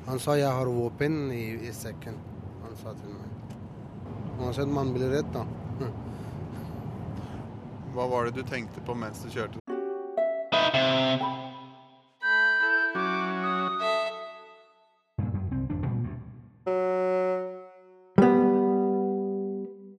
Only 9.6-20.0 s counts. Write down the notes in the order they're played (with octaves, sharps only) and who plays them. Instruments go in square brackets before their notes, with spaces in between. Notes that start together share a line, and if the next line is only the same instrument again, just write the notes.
[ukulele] C#4 F#4 G4
E5
[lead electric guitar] D#4 B4 [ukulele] E5
[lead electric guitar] C3 [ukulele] E5
[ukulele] G5 B5
[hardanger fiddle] A3 B5 [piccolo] G6
[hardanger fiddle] E4 [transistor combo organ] A4
[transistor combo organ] F#3 C#4 F#4 [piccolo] D6
[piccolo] D#6
[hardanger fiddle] A4 E5
[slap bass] G2 A#2
F#2
C2 C4
G#1 F2 D4
A#2 G3
D2 G2
[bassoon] F#3
[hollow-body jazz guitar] G3 B3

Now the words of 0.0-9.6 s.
Han sa jeg har våpen i, i sekken. Han sa til meg. Uansett man blir redd, da. Hva var det du tenkte på mens du kjørte?